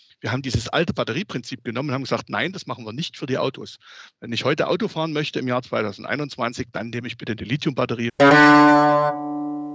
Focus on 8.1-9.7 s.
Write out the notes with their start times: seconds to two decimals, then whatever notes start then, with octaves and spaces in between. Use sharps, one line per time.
8.20 C#3
8.31 D3